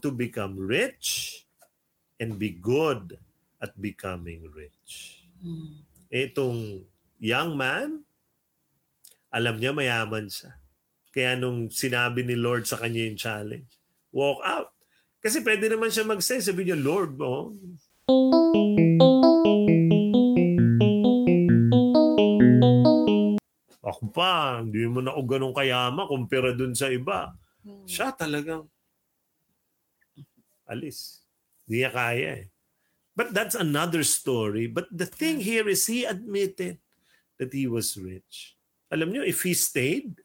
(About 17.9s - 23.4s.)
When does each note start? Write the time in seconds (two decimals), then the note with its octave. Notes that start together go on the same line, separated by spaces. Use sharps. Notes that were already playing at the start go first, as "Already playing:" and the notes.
18.09 C4
18.32 E4
18.54 G#3
18.78 E3
19.00 C4
19.23 E4
19.45 G#3
19.68 E3
19.91 G#3
20.14 B3
20.36 F3
20.58 A#2
20.81 G#3
21.04 B3
21.27 F3
21.49 A#2
21.72 B3
21.95 D#4
22.18 G#3
22.40 B2
22.62 B3
22.85 D#4
23.07 G#3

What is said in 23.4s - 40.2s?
ako pa, hindi mo na ako ganun kayama kumpira dun sa iba. Hmm. Siya talagang alis. Hindi niya kaya eh. But that's another story. But the thing here is he admitted that he was rich. Alam niyo, if he stayed